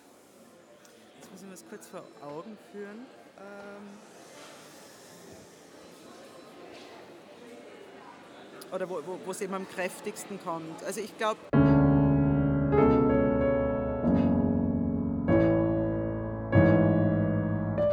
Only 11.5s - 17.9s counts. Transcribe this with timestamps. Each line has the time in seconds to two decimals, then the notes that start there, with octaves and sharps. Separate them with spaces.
11.53 E1 D2 D3 C#4
12.72 G#4
12.78 C#2 B2 A4
13.09 C#5
13.41 C#5
14.03 F#1 E2 C#3
15.28 A1 A2 E3 C#5
16.52 A1 G#2 E3 C#5
17.78 D5